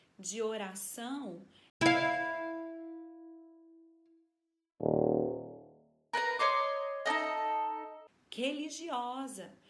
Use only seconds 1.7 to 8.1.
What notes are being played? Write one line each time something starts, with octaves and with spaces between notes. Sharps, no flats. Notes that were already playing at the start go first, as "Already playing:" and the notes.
E4 F5
D#1
A#4 B4 A5 A#5
C#5 D#5 C6 D6
D#4 A4 D5 D#5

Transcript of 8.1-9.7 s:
religiosa,